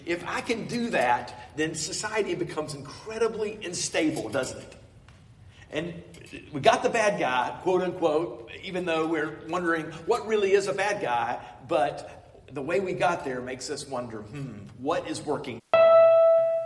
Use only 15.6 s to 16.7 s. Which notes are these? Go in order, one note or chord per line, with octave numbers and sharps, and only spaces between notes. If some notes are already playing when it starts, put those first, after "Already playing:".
E5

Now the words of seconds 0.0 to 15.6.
If I can do that, then society becomes incredibly unstable, doesn't it? And we got the bad guy, quote unquote, even though we're wondering what really is a bad guy, but the way we got there makes us wonder hmm, what is working